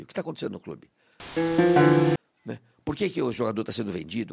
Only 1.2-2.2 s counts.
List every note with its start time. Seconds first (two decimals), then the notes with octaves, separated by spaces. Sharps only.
1.36 E3
1.58 F3
1.76 D3
1.81 E3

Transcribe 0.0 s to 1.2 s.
O que está acontecendo no clube.